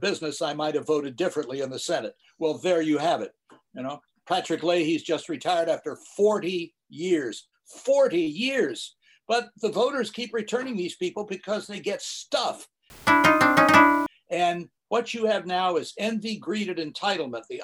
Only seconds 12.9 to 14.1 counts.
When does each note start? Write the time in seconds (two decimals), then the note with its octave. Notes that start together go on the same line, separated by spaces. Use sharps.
13.07 D4 E4
13.24 D#4 F4
13.41 C4 D4
13.57 C#4 D#4
13.68 D#4
13.74 D4 E4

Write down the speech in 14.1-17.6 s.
And what you have now is envy, greed, and entitlement, the